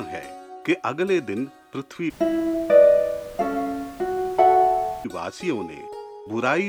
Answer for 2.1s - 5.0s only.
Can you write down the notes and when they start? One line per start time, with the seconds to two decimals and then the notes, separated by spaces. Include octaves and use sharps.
2.20 E4
2.70 B4 D5 D#5
3.39 C#4 A4 F5
4.00 F#4
4.38 F#4 A4 E5 F#5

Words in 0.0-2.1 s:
है कि अगले दिन पृथ्वी